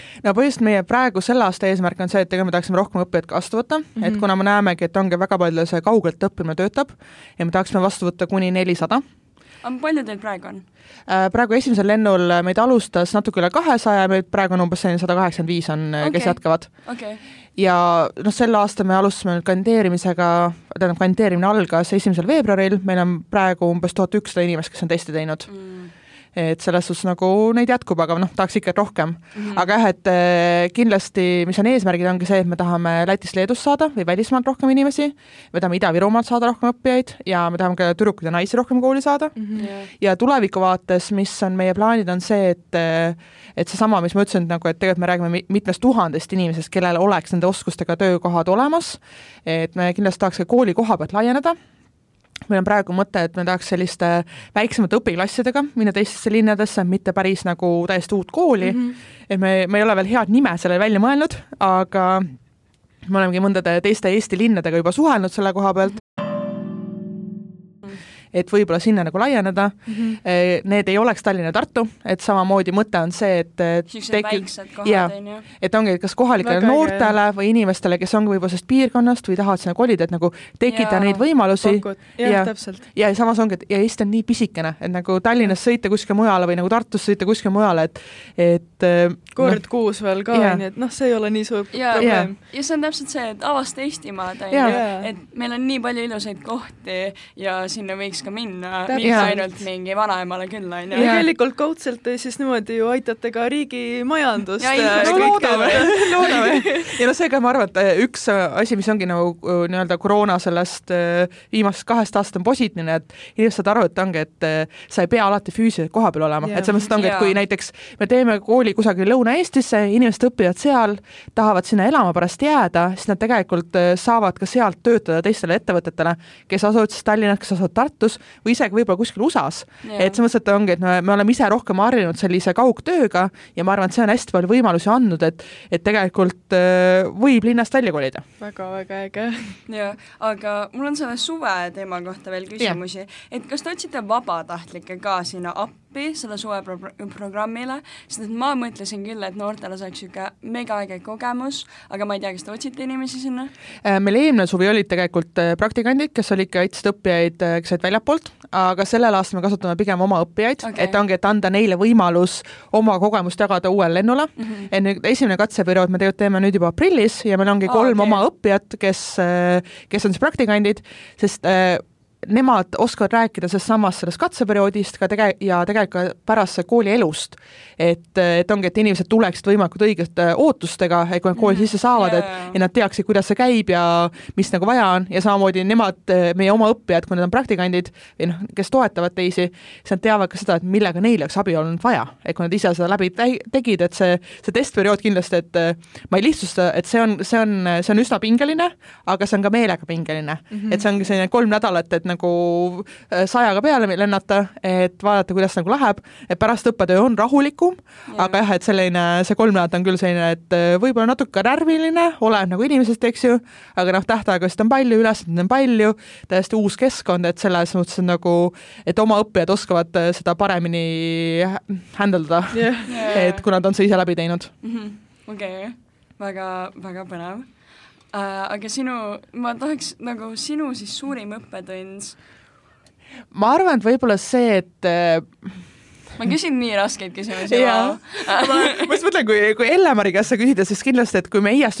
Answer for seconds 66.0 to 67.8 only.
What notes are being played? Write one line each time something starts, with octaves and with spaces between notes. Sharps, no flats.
G#2 B2 E3 F#3 D5 C6